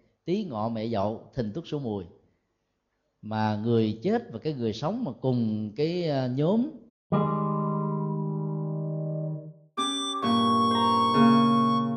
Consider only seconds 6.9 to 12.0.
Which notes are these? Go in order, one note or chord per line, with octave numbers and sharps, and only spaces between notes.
D#3 G3 G#3
C#4 G4 D6
G2 A#2 C#6
C5 A#5
C#3 A#3